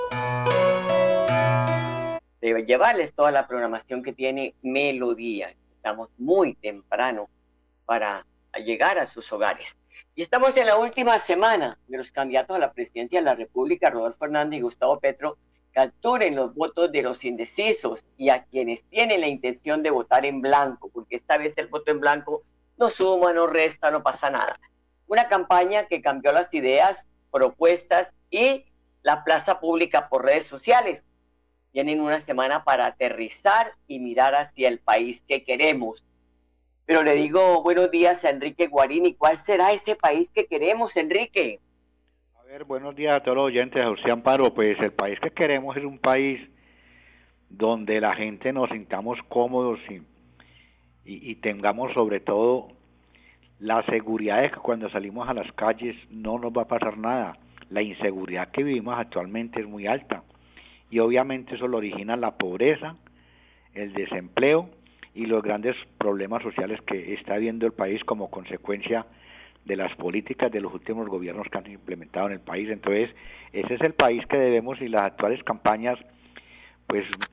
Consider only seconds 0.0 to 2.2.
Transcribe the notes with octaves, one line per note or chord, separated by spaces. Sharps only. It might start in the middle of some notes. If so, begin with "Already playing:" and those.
Already playing: B4
B2
B4
F#3 C#5
E4
B2
E4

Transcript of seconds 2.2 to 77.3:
eh, llevarles toda la programación que tiene Melodía. Estamos muy temprano para llegar a sus hogares. Y estamos en la última semana de los candidatos a la presidencia de la República, Rodolfo Hernández y Gustavo Petro, capturen los votos de los indecisos y a quienes tienen la intención de votar en blanco, porque esta vez el voto en blanco no suma, no resta, no pasa nada. Una campaña que cambió las ideas, propuestas y la plaza pública por redes sociales. Tienen una semana para aterrizar y mirar hacia el país que queremos. Pero le digo buenos días a Enrique Guarini. ¿Cuál será ese país que queremos, Enrique? A ver, buenos días a todos los oyentes, a José Amparo. Pues el país que queremos es un país donde la gente nos sintamos cómodos y, y, y tengamos sobre todo la seguridad de que cuando salimos a las calles no nos va a pasar nada. La inseguridad que vivimos actualmente es muy alta y obviamente eso lo origina la pobreza, el desempleo y los grandes problemas sociales que está viendo el país como consecuencia de las políticas de los últimos gobiernos que han implementado en el país. Entonces, ese es el país que debemos y las actuales campañas, pues